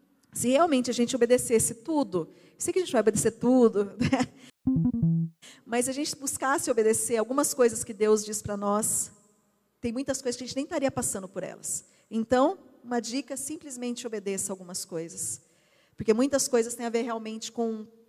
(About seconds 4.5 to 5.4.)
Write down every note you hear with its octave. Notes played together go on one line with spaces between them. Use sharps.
C4
E3
B3
A#3
E3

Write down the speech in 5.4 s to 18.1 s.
mas a gente buscasse obedecer algumas coisas que Deus diz para nós, tem muitas coisas que a gente nem estaria passando por elas. Então, uma dica, simplesmente obedeça algumas coisas. Porque muitas coisas têm a ver realmente com,